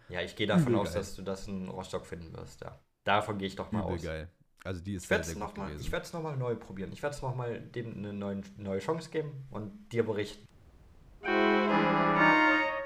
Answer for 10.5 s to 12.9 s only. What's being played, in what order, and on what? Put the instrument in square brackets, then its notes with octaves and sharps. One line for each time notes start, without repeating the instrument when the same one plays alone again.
[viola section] G#3 E4 C5 [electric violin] F#4 [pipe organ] G5
[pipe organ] E3 G3 D4 [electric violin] G#4
[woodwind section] D#4 F4 [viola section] C#5 [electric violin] A#5 C#7
[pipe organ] D#5